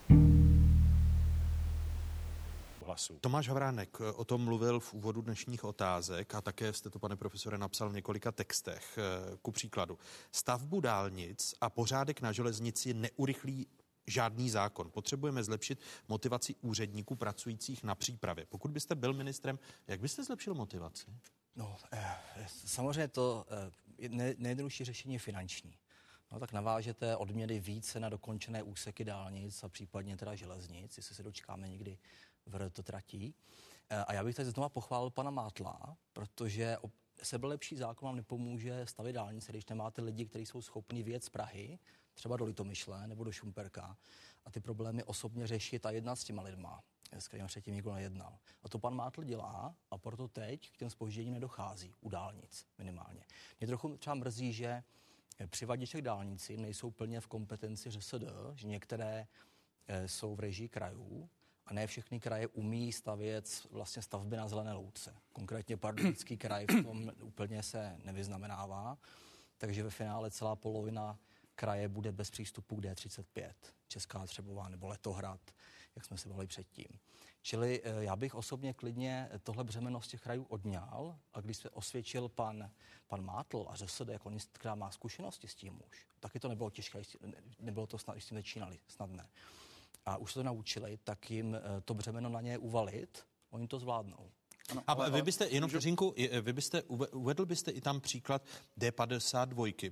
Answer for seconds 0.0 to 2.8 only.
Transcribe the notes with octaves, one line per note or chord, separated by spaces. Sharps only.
D#1 D#3 C#4 D4